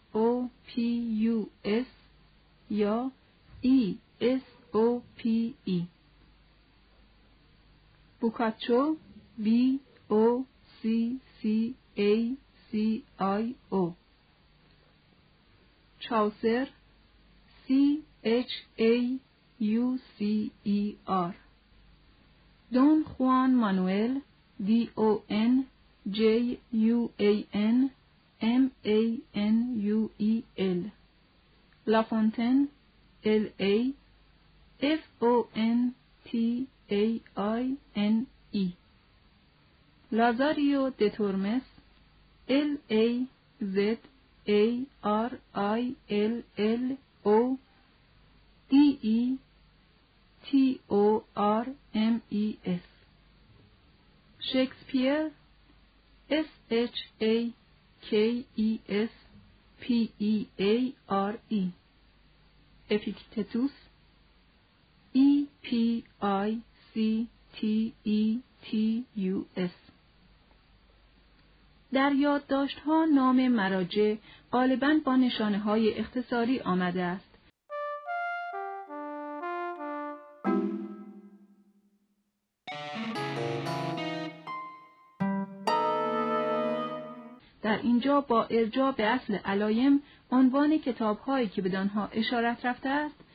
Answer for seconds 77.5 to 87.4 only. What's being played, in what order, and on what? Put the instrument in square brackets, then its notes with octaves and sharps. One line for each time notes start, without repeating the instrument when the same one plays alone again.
[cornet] D5
F5
G4
D4
F4
D4
[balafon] G3 G#3 B3 E4 F4 G4
[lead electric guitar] D5 F#5
A3 A#3
[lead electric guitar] C#3 E4 [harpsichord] G#4
[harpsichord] A#2
E3 F4 B4
[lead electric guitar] D#4
[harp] C6
G3
[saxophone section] D#2 B4 D#5 [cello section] A#3 B3 [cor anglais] A4 [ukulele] A#5